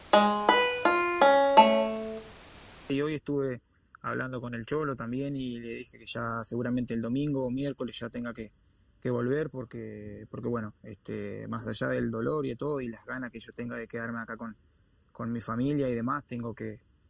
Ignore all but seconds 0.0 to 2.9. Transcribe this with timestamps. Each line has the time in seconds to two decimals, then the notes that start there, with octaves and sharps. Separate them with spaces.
0.13 G#3
0.49 B4
0.85 F4
1.21 C#4
1.57 A3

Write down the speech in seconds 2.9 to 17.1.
Y hoy estuve hablando con el Cholo también y le dije que ya seguramente el domingo o miércoles ya tenga que, volver porque, porque bueno, este, más allá del dolor y de todo y las ganas que yo tenga de quedarme acá con, con mi familia y demás, tengo que,